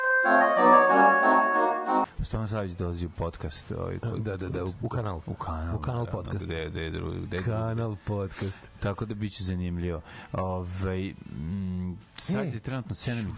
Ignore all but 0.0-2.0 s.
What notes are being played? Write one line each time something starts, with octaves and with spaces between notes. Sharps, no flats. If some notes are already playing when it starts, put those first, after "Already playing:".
Already playing: C5
A3 C4 F4 C#5
D#5
F#3 B3 D#4 D5
C#5
G3 A#3 C#4 F#4 C#5
A3 C4 D#4 F#4
A#3 D#4 F#4
G#3 C4 D#4 F#4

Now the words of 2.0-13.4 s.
Stojan Savić dolazi u podcast, ovaj kod- Da, da, da, u- u kanal. U kanal. U kanal naravno, podcast. Gde, gde, gde, gde, Kanal podcast. Tako da biće zanimljivo. Ovaj mm, sad je trenutno 7 i 10.